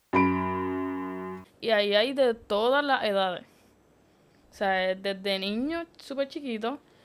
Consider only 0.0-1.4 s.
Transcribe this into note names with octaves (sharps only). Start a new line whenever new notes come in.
F#2 B5 D7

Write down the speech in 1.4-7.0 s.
Y ahí hay de todas las edades. O sea, desde niños súper chiquitos